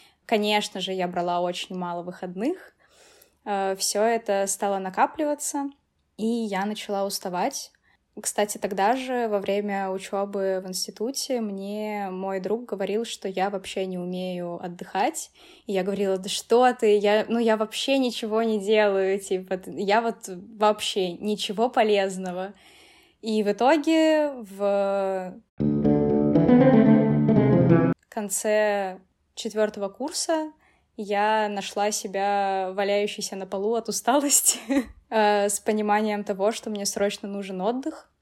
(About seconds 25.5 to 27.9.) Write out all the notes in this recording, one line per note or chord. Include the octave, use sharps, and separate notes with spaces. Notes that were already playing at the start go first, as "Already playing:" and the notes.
D2
D2 D3
D2
D3 E3
B3
D3 C4
A3
D3 A3
D2
A3
C3 G#3
F3
C3
E3